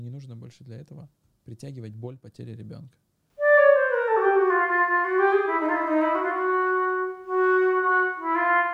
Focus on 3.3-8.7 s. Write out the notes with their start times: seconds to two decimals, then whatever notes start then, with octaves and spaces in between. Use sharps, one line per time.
3.39 D5
3.57 C#5
3.75 C5
3.90 B4
3.94 A#4
4.08 A4
4.17 F#4
4.22 G4
4.35 F#4
4.50 F4
4.68 F4
4.86 F4
5.04 F#4
5.18 G4
5.32 G#4
5.46 E4
5.60 D#4
5.69 F4
5.74 E4
5.87 D#4
6.01 E4
6.15 F#4
6.23 F4
6.31 F#4
7.25 F#4
7.80 F#4
8.17 E4
8.35 F4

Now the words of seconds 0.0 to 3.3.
не нужно больше для этого притягивать боль потери ребенка.